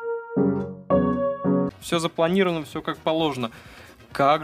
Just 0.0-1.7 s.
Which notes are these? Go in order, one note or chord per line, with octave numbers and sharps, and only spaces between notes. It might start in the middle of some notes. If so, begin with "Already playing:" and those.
Already playing: A#4
F#2 C#3 G3
E2 C#3 F#3 B3 C#5
C#3 F#3 B3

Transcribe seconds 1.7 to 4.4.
все запланировано, все как положено. Как